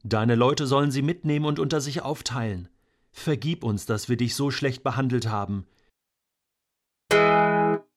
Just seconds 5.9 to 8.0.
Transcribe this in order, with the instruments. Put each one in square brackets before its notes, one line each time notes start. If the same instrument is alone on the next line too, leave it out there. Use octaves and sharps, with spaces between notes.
[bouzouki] E3 G#3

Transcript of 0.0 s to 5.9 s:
Deine Leute sollen sie mitnehmen und unter sich aufteilen. Vergib uns, dass wir dich so schlecht behandelt haben.